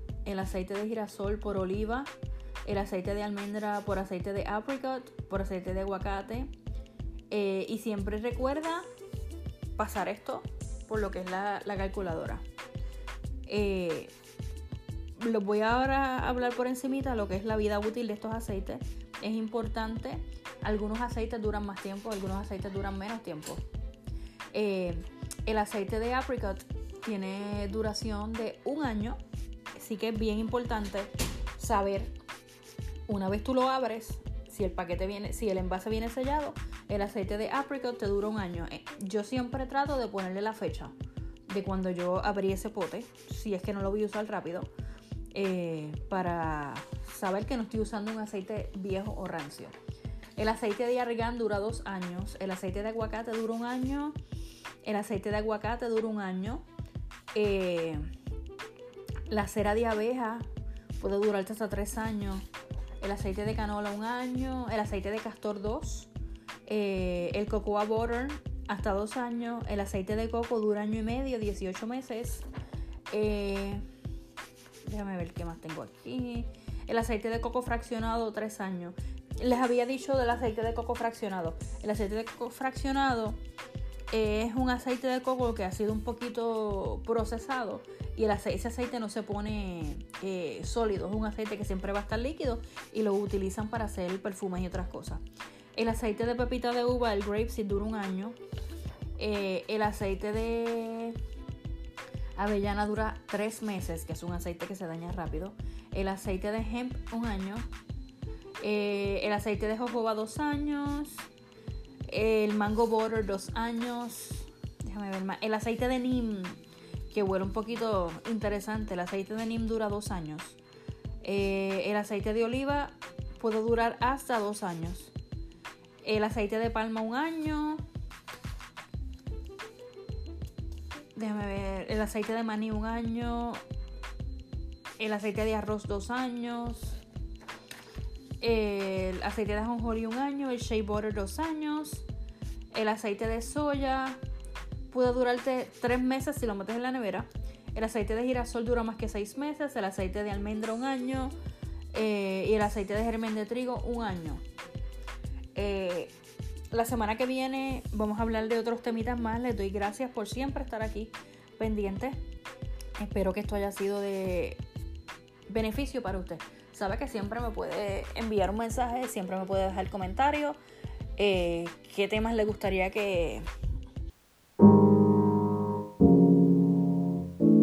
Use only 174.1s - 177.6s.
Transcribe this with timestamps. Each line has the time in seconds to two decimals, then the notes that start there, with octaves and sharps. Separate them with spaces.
174.59 G#2 D#3 G3
176.00 F2 C#3 F#3 A#3
177.40 E3 A3 D4